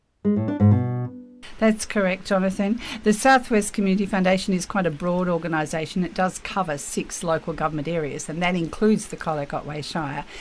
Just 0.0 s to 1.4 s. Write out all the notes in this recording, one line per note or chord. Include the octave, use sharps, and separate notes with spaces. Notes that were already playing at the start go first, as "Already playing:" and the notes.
G#3
A2
D4
G#2
B2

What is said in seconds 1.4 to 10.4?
That's correct, Jonathan. The Southwest Community Foundation is quite a broad organisation. It does cover six local government areas, and that includes the Colac Otway Shire.